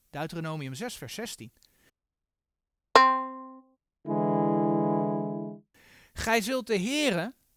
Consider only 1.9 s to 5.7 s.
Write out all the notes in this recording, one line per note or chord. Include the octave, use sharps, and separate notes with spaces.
C4
D3 E3 G#3 E4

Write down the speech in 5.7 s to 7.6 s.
Gij zult de Heere,